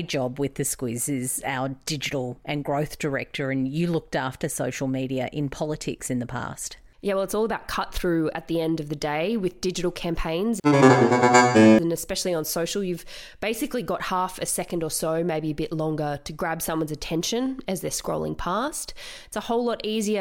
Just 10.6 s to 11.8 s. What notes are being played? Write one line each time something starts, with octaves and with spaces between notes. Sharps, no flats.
D3
C#3
C3
B2
A#2
B2
B2
B2
A2